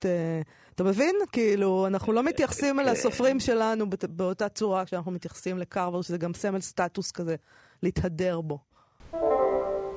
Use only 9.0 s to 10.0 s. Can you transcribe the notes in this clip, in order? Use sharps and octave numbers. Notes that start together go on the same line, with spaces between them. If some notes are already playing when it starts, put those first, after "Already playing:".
E4
D3
C4
G3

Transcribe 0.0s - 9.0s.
אה, אתה מבין? כאילו, אנחנו לא מתייחסים אל הסופרים שלנו באותה צורה שאנחנו מתייחסים לקרבר, שזה גם סמל סטטוס כזה, להתהדר בו.